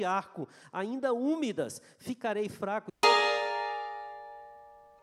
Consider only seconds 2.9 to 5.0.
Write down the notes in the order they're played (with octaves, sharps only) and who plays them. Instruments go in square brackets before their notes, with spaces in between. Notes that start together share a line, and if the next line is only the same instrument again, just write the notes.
[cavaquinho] G#4 A#4 D5 F5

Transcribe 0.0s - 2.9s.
arco, ainda úmidas, ficarei fraco